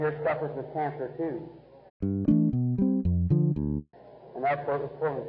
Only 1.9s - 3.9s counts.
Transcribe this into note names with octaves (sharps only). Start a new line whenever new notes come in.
G2
E3 A3 D4
B2
G3 C4
F2
D3 F3
D2